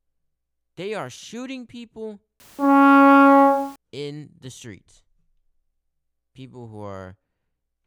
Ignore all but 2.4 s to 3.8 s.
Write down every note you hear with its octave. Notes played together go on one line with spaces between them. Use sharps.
C#4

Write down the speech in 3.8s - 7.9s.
in the streets. People who are